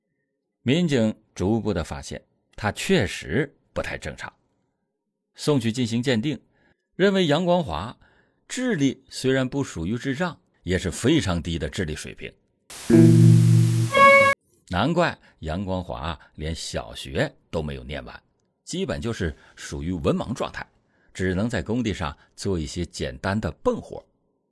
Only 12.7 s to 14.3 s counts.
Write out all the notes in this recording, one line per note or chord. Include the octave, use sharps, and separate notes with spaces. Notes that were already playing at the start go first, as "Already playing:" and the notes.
A#2 E3
C#5